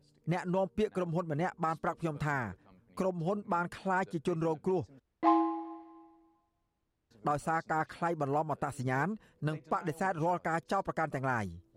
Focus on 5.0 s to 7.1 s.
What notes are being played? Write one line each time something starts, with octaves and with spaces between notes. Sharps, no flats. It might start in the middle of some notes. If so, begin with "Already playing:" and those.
E4 F5 G#5 C6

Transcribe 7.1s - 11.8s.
ដោយសារការខ្លាយបន្លំអត្តសញ្ញាណនិងបដិសេធរាល់ការចោទប្រកាន់ទាំងឡាយ